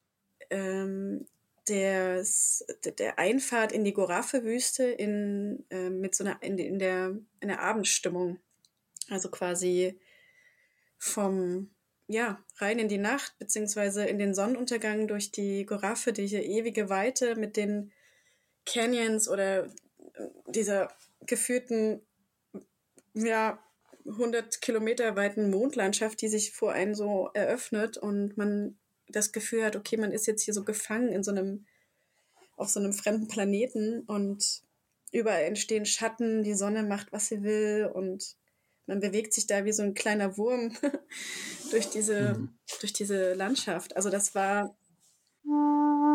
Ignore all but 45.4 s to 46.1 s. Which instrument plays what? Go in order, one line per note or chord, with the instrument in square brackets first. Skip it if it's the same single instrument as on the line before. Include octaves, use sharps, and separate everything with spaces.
[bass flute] D4